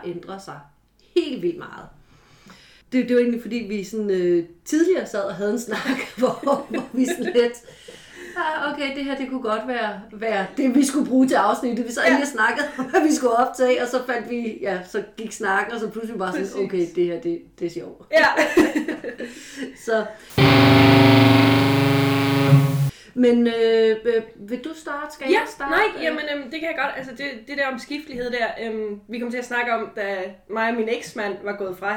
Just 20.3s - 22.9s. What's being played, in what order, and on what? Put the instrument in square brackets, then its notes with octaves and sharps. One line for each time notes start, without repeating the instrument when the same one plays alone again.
[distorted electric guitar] C#3 G4